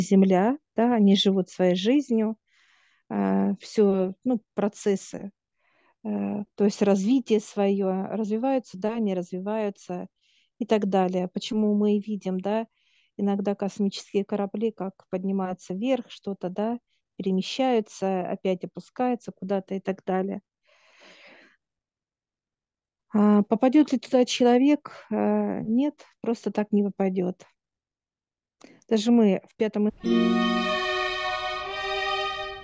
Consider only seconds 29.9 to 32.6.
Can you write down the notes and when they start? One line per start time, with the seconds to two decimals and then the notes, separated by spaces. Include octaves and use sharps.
30.03 F#3 A#3 F4 F#4 D#5
30.65 C#6 A6
31.25 B5 C6
31.65 G4 D#5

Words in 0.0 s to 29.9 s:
Земля, да, они живут своей жизнью, все, ну, процессы, э, то есть развитие свое, развиваются, да, они развиваются и так далее. Почему мы видим, да, иногда космические корабли как поднимаются вверх, что-то, да, перемещаются, опять опускаются куда-то и так далее. А попадет ли туда человек? А, Нет, просто так не попадет. Даже мы в пятом